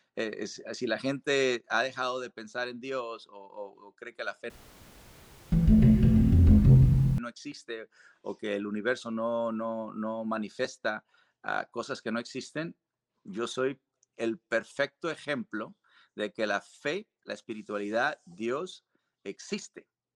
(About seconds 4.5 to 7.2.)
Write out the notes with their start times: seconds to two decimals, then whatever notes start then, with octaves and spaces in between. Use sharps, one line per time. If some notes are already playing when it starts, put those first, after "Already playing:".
5.52 E3
5.67 A3
5.82 B2
6.03 E3
6.16 C4
6.32 F2
6.47 G#3
6.65 C3
6.82 E3